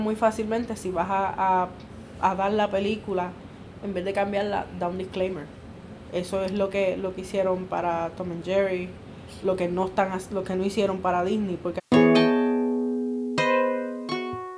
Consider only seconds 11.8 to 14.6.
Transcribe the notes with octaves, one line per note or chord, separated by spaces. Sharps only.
E3 B3 G#4 C#5
D#5 G5 A5
B4 C5 D#5
F#4 C#6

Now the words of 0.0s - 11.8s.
muy fácilmente, si vas a, a, dar la película, en vez de cambiarla, da un disclaimer. Eso es lo que, lo que hicieron para Tom and Jerry, lo que no están lo que no hicieron para Disney. Porque